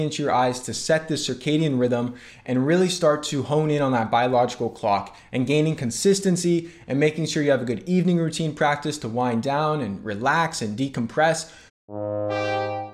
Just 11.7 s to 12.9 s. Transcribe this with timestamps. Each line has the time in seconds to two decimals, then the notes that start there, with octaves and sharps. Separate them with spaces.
11.90 G#2
12.29 G4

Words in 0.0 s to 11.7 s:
into your eyes to set the circadian rhythm and really start to hone in on that biological clock and gaining consistency and making sure you have a good evening routine practice to wind down and relax and decompress.